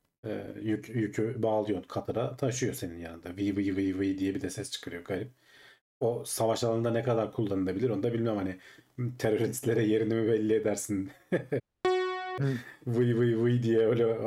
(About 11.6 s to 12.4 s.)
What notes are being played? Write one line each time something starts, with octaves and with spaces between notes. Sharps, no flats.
F#4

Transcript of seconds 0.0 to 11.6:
Ee, yük, yükü bağlıyorsun katıra taşıyor senin yanında. V V V V diye bir de ses çıkarıyor garip. O savaş alanında ne kadar kullanılabilir onu da bilmem hani teröristlere yerini mi belli edersin